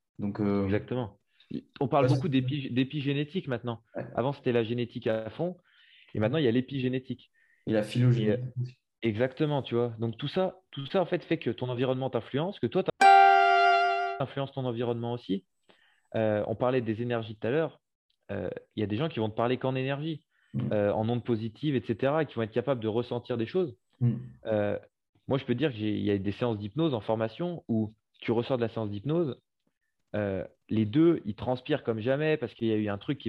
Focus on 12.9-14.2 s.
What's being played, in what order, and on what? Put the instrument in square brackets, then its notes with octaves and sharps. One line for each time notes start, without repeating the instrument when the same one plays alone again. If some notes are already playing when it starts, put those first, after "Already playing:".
[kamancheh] G4 F5 [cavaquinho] G5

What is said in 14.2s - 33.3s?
influences ton environnement aussi. Euh, on parlait des énergies tout à l'heure. Euh, Il y a des gens qui vont te parler qu'en énergie. Euh, en ondes positives, etc., et qui vont être capables de ressentir des choses. Mm. Euh, moi, je peux te dire qu'il y a des séances d'hypnose en formation où tu ressors de la séance d'hypnose, euh, les deux, ils transpirent comme jamais parce qu'il y a eu un truc qui